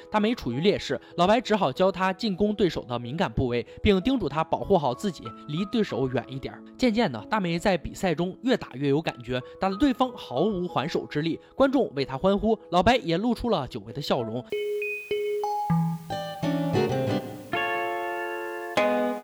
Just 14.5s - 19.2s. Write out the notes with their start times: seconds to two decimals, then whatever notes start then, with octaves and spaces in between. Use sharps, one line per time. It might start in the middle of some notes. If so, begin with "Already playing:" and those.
14.52 G#4
14.82 D#7
15.11 G#4
15.44 G#5
15.70 E3
16.10 D5 G5
16.43 E3 C#4 D4
16.73 C#3 A3 F#4 G#4 A#4
16.89 C3 C4
17.07 C3 G3 G#3 B3 D4
17.53 F4 A4 C#5
18.77 G#3 B3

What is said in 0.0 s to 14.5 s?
大美处于劣势。势，老白只好教他进攻对手的敏感部位，并叮嘱他保护好自己，离对手远一点。渐渐的，大美在比赛中越打越有感觉，打得对方毫无还手之力。观众为他欢呼，老白也露出了久违的笑容。